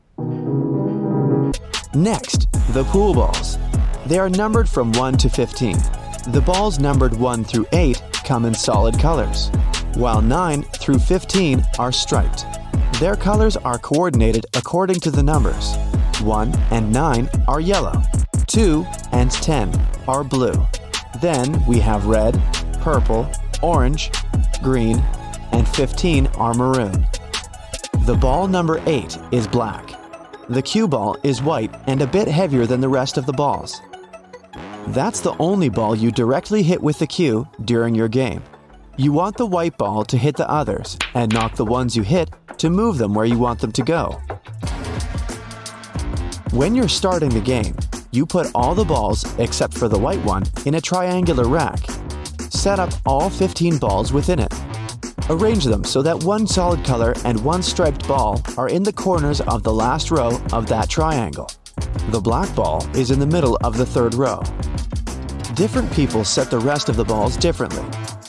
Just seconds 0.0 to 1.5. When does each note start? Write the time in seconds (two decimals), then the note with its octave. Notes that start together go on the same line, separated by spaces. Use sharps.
0.18 B2 D#3
0.46 C#3 E3
0.60 C#3 E3
0.74 D#3 G3
0.84 E3 G#3
1.03 D#3 G3
1.11 C#3
1.17 B2 D#3
1.30 C#3 E3